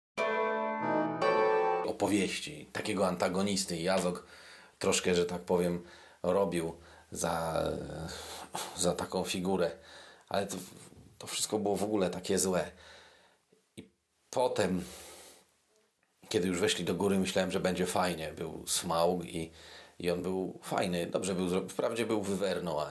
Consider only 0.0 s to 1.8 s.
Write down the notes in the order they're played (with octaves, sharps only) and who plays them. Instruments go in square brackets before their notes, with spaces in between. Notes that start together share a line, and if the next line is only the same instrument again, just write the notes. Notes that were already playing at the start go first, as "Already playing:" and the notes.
[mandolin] A3 D4 [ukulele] B4
[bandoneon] B2 E3 D#4
[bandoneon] F3 F#4 A5 [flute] A4 [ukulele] B4 C#5 [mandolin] D5 G5